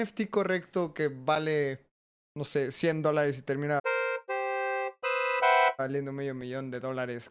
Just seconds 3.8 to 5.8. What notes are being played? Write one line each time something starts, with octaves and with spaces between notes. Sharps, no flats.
A#4 C5
G4 C5
B4 C5 B5 D#6 E6
B4 C5 E5 F#5 G5 B5